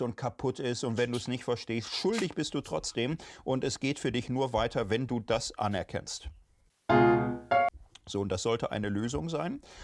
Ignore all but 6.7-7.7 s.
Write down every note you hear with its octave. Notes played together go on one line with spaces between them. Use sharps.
C#2 B2 F4 G#4
C#5 F5